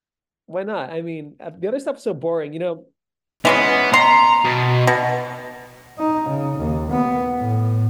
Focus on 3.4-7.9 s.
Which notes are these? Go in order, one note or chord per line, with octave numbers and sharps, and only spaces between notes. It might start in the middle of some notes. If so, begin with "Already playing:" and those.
E3 G#3 B3 C#4
A#5 C6
B2
B2
D#4
C#3
D#2
B3
A2